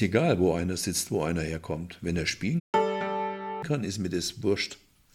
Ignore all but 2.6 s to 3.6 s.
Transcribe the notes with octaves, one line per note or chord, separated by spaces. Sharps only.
G3 A4
G3